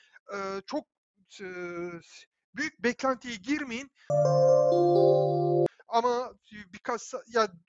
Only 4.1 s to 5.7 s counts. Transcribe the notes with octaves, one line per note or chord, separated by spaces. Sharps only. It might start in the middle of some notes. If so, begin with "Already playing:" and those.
Already playing: D3 D5 F5
C5
C5
F4
G4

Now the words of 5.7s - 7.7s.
Ama birkaç ya